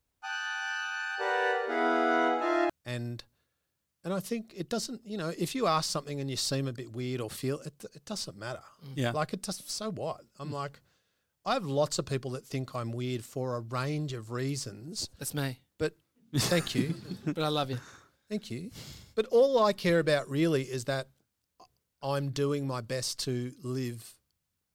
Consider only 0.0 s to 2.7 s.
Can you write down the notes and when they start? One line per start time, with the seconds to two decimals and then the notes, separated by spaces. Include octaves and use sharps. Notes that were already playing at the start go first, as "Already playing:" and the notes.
0.23 G5 A5 D#6 F#6
1.20 G4 A#4 B4 D5 F#5 A5
1.69 B3 E4 G#4 F5 F#5
2.40 D#4 F4 E5 F5 G#5 A5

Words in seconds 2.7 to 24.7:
and and I think it doesn't. You know, if you ask something and you seem a bit weird or feel it, it doesn't matter. Mm. Yeah. Like it does. So what? I'm mm. like, I have lots of people that think I'm weird for a range of reasons. That's me. But thank you, But I love you. Thank you. But all I care about really is that I'm doing my best to live